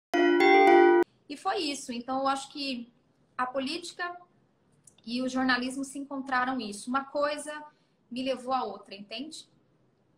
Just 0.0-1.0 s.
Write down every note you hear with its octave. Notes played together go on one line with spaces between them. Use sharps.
D4 F4 F5
G4 G5
A4
F4 F5